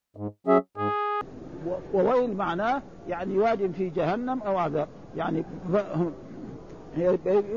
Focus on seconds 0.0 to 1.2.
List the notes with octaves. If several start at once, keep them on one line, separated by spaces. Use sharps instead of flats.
G#2
F#3 C#4 G#4 E5
G#2 G#4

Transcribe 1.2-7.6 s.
وويل معناه يعني واد في جهنم أو عذاب. يعني